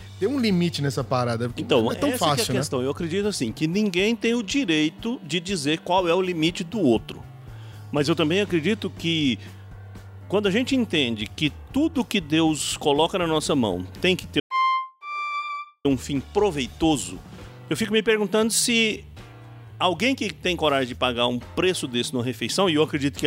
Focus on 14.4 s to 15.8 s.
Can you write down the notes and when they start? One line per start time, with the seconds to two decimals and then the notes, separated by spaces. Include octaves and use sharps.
14.52 C6
15.05 D6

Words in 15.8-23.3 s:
um fim proveitoso, eu fico me perguntando se alguém que tem coragem de pagar um preço desse numa refeição, e eu acredito que